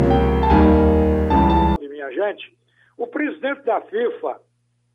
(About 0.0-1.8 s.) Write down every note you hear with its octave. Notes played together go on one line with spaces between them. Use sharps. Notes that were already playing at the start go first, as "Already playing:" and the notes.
Already playing: C#2 C3 F3 A#3 C#4
G5
A5
D#2 D#3 G3 A#3 G#5
C#2 C#3 E3 G3 A5
A5